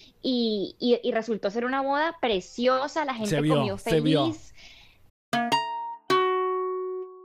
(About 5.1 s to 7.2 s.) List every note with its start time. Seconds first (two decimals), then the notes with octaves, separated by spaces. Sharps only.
5.33 A#3
5.52 A#5
6.10 F#4